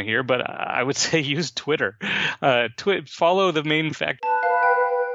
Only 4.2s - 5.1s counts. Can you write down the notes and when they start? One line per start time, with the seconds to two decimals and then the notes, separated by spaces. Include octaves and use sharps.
4.22 B4 A5
4.43 F5
4.50 B4
4.63 G5
4.77 B4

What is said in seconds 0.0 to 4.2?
to hear, but I would say use Twitter. Uh, twi- follow the main fact